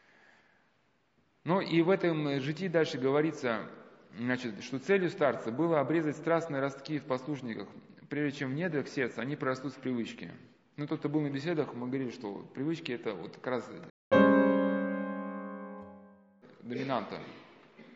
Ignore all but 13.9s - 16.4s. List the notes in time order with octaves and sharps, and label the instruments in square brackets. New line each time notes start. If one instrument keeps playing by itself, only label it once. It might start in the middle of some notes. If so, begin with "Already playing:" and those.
[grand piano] G3 G#3 C#4 C5 C#5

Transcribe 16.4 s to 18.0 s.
доминанта.